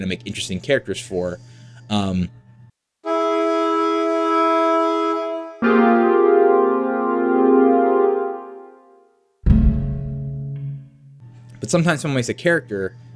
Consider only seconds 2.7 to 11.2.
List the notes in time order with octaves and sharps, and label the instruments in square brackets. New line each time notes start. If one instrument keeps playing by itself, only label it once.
[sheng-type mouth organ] E4 G#4
[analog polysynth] A#3 C4 F4 G4 G#4
[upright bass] C#3 A3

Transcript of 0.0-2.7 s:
to make interesting characters for. Um,